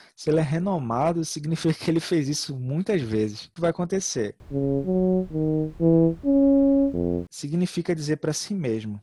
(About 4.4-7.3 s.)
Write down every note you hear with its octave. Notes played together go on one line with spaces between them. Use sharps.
C#3
F#3
D#3
E3
C#4
F2